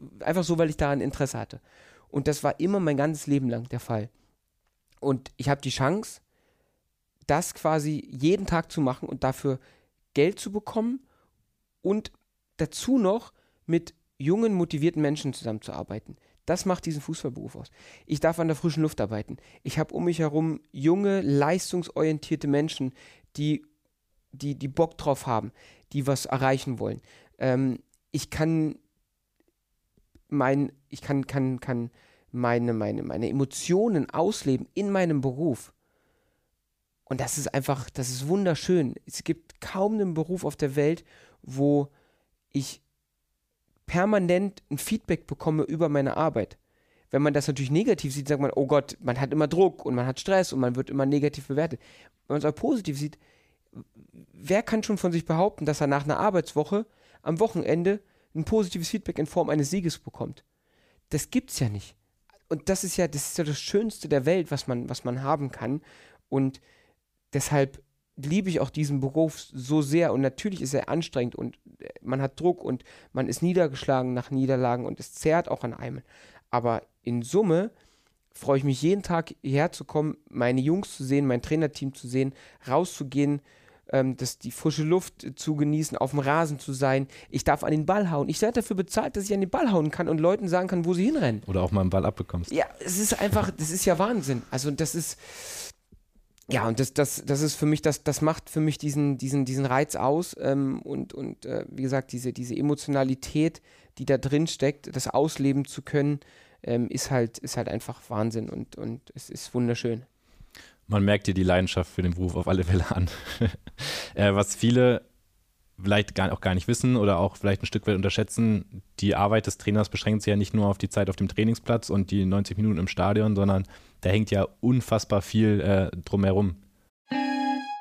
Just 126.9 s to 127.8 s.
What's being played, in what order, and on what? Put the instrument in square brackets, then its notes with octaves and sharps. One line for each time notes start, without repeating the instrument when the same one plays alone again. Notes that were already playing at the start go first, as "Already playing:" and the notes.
[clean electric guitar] C4 D4 [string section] G#5